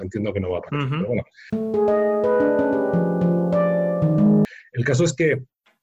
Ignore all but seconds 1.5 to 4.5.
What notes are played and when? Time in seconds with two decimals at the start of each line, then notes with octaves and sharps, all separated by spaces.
1.53 A3
1.74 G#4
1.88 D#5
2.24 B4
2.40 D4
2.59 C#4
2.73 G4
2.93 F3
3.21 F3
3.53 D5
4.02 D#3
4.18 G#3